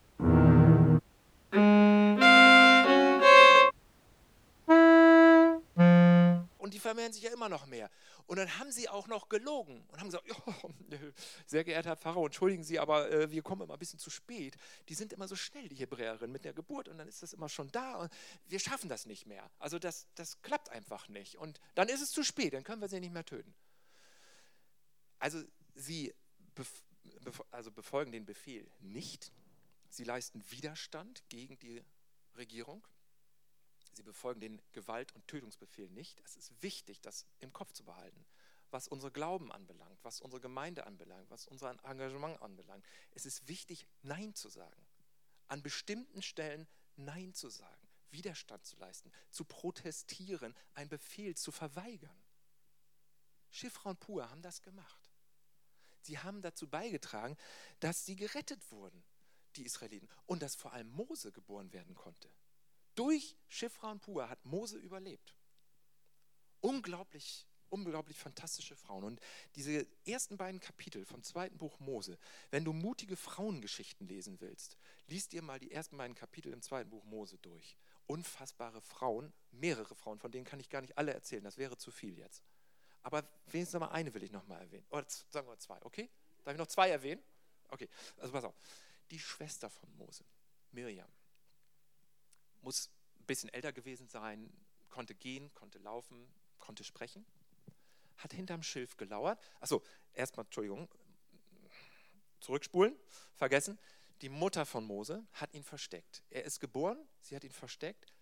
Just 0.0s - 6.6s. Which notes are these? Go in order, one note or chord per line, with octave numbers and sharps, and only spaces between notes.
E2 A#2 D#3
G#3
C4 F5
C#4 F#4
C5 C#5
E4
F3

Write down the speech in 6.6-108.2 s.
Und die vermehren sich ja immer noch mehr. Und dann haben sie auch noch gelogen und haben gesagt, oh, sehr geehrter Herr Pharao, entschuldigen Sie, aber äh, wir kommen immer ein bisschen zu spät. Die sind immer so schnell, die Hebräerinnen, mit der Geburt und dann ist das immer schon da und wir schaffen das nicht mehr. Also das, das klappt einfach nicht. Und dann ist es zu spät, dann können wir sie nicht mehr töten. Also sie also befolgen den Befehl nicht, Sie leisten Widerstand gegen die Regierung. Sie befolgen den Gewalt- und Tötungsbefehl nicht. Es ist wichtig, das im Kopf zu behalten, was unsere Glauben anbelangt, was unsere Gemeinde anbelangt, was unser Engagement anbelangt. Es ist wichtig, Nein zu sagen. An bestimmten Stellen Nein zu sagen, Widerstand zu leisten, zu protestieren, einen Befehl zu verweigern. Schiffra und Pur haben das gemacht. Sie haben dazu beigetragen, dass sie gerettet wurden die Israeliten. Und dass vor allem Mose geboren werden konnte. Durch Schifra und Pua hat Mose überlebt. Unglaublich, unglaublich fantastische Frauen. Und diese ersten beiden Kapitel vom zweiten Buch Mose, wenn du mutige Frauengeschichten lesen willst, liest dir mal die ersten beiden Kapitel im zweiten Buch Mose durch. Unfassbare Frauen, mehrere Frauen, von denen kann ich gar nicht alle erzählen, das wäre zu viel jetzt. Aber wenigstens noch mal eine will ich noch mal erwähnen. Oder sagen wir zwei, okay? Darf ich noch zwei erwähnen? Okay, also pass auf die Schwester von Mose, Miriam. Muss ein bisschen älter gewesen sein, konnte gehen, konnte laufen, konnte sprechen, hat hinterm Schilf gelauert. Achso, erstmal, Entschuldigung, zurückspulen, vergessen. Die Mutter von Mose hat ihn versteckt. Er ist geboren, sie hat ihn versteckt.